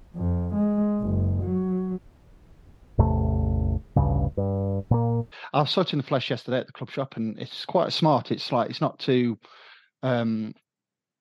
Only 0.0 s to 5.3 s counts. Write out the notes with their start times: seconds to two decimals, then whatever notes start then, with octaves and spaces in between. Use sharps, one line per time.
0.16 F2
0.54 G#3
1.00 F#1
1.43 F#3
2.98 A1 E2 C3 A3
3.96 A1 D2 G2 C#3
4.37 G2
4.91 A#2 A#3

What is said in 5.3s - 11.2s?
I saw it in the flesh yesterday at the club shop, and it's quite smart. It's like it's not too. Um,